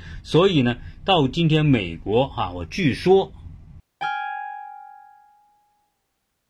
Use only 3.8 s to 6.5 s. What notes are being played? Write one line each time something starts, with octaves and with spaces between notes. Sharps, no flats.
G5 G#5 F6